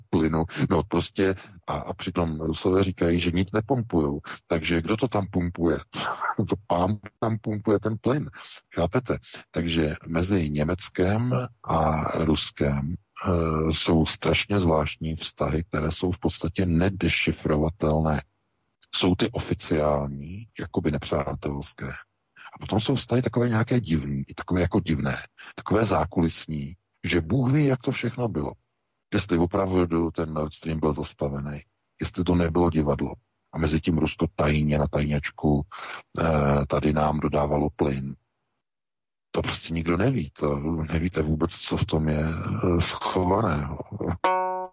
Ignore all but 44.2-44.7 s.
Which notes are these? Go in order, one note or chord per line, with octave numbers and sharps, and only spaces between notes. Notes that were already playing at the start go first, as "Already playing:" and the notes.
F#3